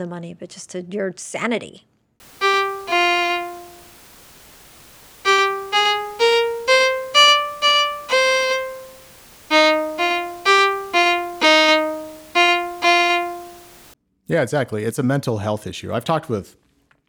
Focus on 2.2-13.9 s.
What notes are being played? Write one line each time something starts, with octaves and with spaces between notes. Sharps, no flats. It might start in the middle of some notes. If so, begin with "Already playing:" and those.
G4
F4
G4
G#4
A#4
C5
D5
D5
C5
D#4
F4
G4
F4
D#4
F4
F4